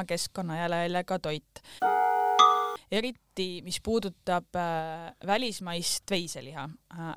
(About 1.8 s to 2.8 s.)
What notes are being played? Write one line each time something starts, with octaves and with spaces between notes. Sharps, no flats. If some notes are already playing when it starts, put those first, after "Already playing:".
G#4 A#4 F#5
D6 D#6